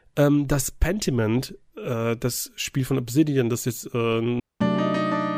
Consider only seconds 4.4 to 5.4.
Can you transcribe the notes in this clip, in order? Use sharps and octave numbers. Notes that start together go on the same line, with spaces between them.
C3 F#3 A3 D4
D#4
D#4
D4